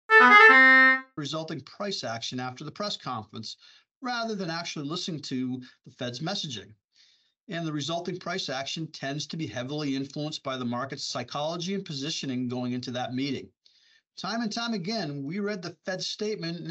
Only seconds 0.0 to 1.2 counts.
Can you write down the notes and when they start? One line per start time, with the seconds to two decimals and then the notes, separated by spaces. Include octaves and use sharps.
0.11 A4
0.20 B3
0.30 G#4
0.40 A4
0.49 C4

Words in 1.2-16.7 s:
resulting price action after the press conference rather than actually listening to the Fed's messaging. And the resulting price action tends to be heavily influenced by the market's psychology and positioning going into that meeting. Time and time again, we read the Fed statement